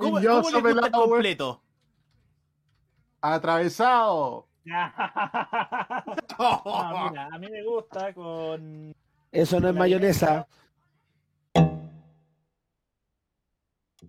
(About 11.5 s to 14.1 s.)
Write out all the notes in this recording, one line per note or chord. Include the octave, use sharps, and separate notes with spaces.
E2 D#3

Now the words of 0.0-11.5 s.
¿cómo, Yo cómo le gusta el pelado, completo? Atravesado. No, mira, a mí me gusta con, Eso no es mayonesa.